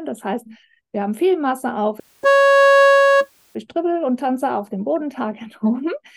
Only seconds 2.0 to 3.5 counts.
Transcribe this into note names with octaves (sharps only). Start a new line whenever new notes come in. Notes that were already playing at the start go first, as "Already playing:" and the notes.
C#5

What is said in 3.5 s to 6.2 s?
Ich dribbel und tanze auf dem Bodentarget rum.